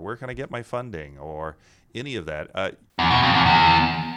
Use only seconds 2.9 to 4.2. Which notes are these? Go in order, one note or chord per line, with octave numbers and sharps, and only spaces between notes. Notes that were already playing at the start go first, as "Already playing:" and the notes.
E2
B2
F2
E2
E2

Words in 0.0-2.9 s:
where can I get my funding, or any of that, uh,